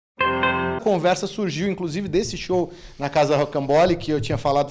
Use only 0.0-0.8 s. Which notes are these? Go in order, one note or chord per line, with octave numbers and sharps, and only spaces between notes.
F2 C3 G3 C5
C5